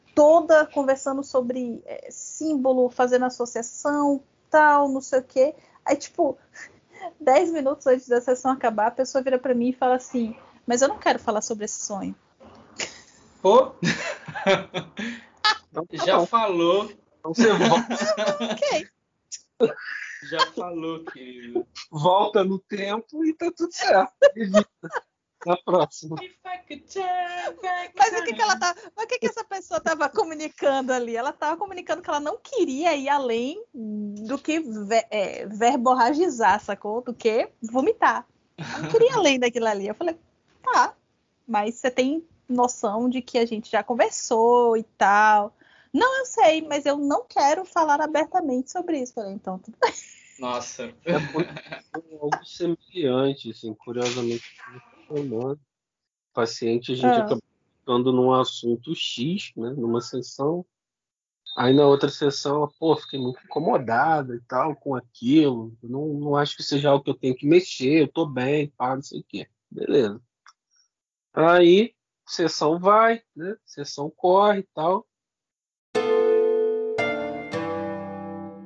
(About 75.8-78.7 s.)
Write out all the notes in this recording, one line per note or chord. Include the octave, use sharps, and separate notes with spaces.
B3 F4 A4
D#2 D4 F5
G2 E3